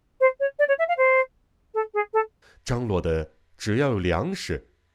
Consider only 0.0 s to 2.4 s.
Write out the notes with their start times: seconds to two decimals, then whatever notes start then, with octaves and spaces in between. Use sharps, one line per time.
0.20 C5
0.40 C#5
0.59 D5
0.68 C#5
0.78 E5
0.88 F5
0.97 C5
1.74 A4
1.94 G#4
2.13 A4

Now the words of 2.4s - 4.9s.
张罗的只要有粮食，